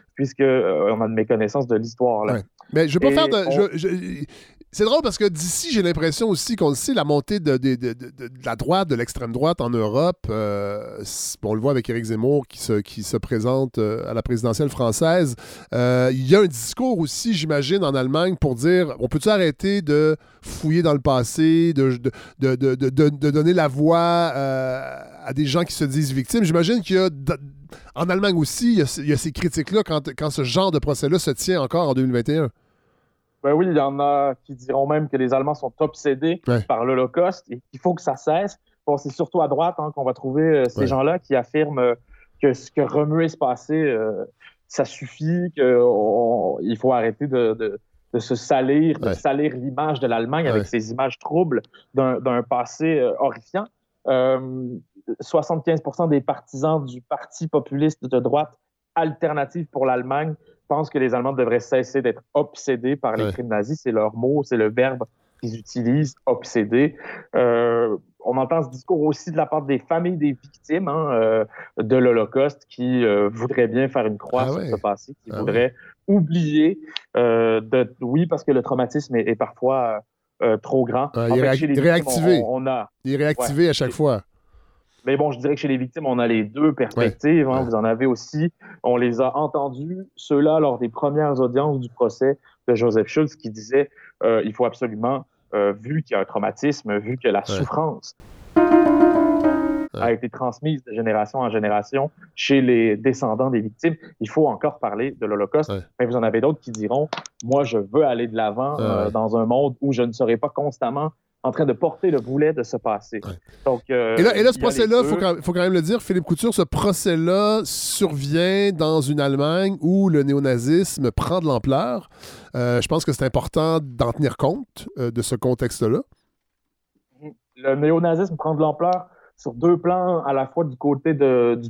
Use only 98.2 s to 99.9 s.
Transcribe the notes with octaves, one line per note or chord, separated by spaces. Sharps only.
D#4 F4
D#4 F4
D4 E4
D#4 F4
D4 E4
C#4 D#4